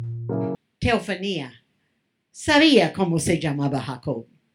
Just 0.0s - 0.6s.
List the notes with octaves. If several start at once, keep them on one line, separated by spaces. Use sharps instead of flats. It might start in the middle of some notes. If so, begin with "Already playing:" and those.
Already playing: A#2
C#3 F#3 A#3 E4 G#4